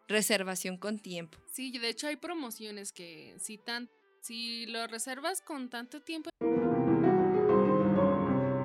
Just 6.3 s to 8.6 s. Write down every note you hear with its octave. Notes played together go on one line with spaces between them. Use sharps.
E3 A#3
B3
E2
F4
C3 G4
E2
G3 F#4
C2
A#2 G#4
C2 C5
D#3 C5
G1
F#2 C#5
G1
C3